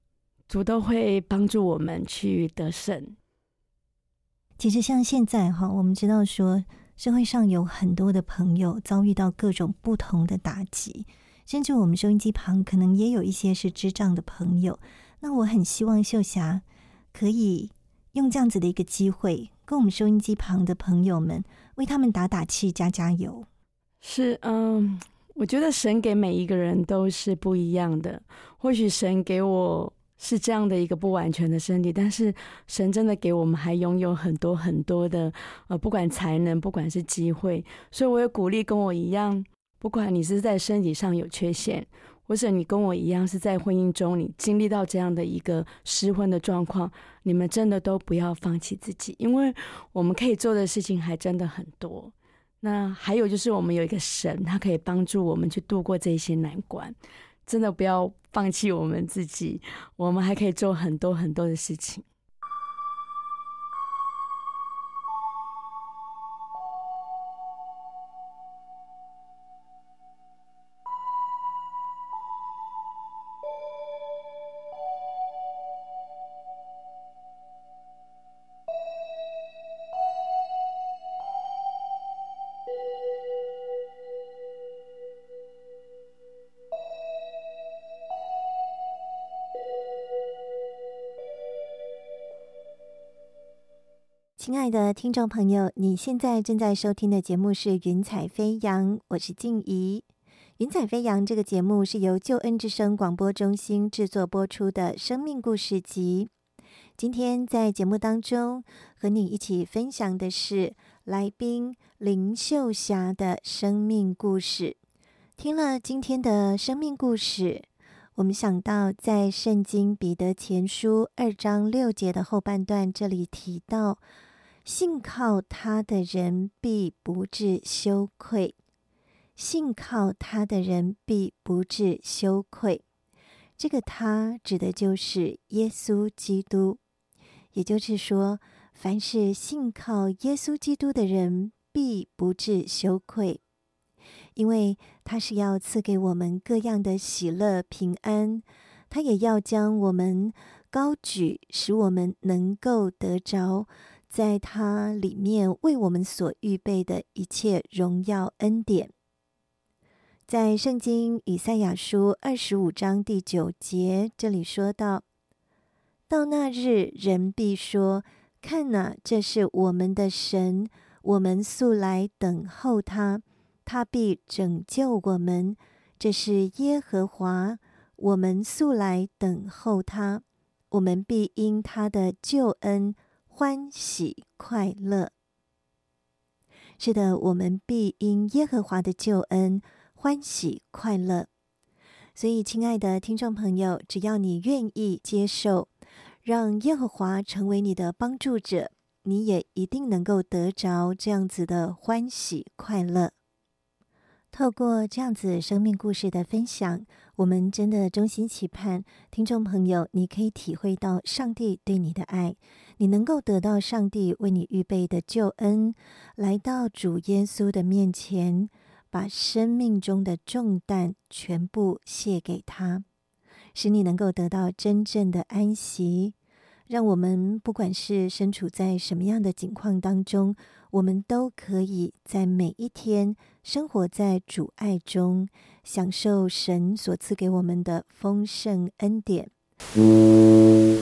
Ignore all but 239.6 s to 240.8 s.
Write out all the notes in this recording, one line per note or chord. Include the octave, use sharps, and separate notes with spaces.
A2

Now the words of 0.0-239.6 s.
主都会帮助我们去得胜。其实像现在哈，我们知道说。社会上有很多的朋友遭遇到各种不同的打击，甚至我们收音机旁可能也有一些是智障的朋友。那我很希望秀霞可以用这样子的一个机会，跟我们收音机旁的朋友们为他们打打气、加加油。是，嗯，我觉得神给每一个人都是不一样的。或许神给我。是这样的一个不完全的身体，但是神真的给我们还拥有很多很多的呃，不管才能，不管是机会，所以我也鼓励跟我一样，不管你是在身体上有缺陷，或者你跟我一样是在婚姻中你经历到这样的一个失婚的状况，你们真的都不要放弃自己，因为我们可以做的事情还真的很多。那还有就是我们有一个神，他可以帮助我们去度过这些难关。真的不要放弃我们自己，我们还可以做很多很多的事情。的听众朋友，你现在正在收听的节目是《云彩飞扬》，我是静怡。《云彩飞扬》这个节目是由救恩之声广播中心制作播出的生命故事集。今天在节目当中和你一起分享的是来宾林秀霞的生命故事。听了今天的生命故事，我们想到在圣经彼得前书二章六节的后半段，这里提到。信靠他的人必不致羞愧，信靠他的人必不致羞愧。这个“他”指的就是耶稣基督，也就是说，凡是信靠耶稣基督的人必不致羞愧，因为他是要赐给我们各样的喜乐平安，他也要将我们高举，使我们能够得着。在它里面为我们所预备的一切荣耀恩典，在圣经以赛亚书二十五章第九节这里说到：“到那日，人必说：看哪，这是我们的神，我们素来等候他，他必拯救我们。这是耶和华，我们素来等候他，我们必因他的救恩。”欢喜快乐，是的，我们必因耶和华的救恩欢喜快乐。所以，亲爱的听众朋友，只要你愿意接受，让耶和华成为你的帮助者，你也一定能够得着这样子的欢喜快乐。透过这样子生命故事的分享，我们真的衷心期盼听众朋友，你可以体会到上帝对你的爱，你能够得到上帝为你预备的救恩，来到主耶稣的面前，把生命中的重担全部卸给他，使你能够得到真正的安息。让我们不管是身处在什么样的境况当中，我们都可以在每一天生活在主爱中，享受神所赐给我们的丰盛恩典，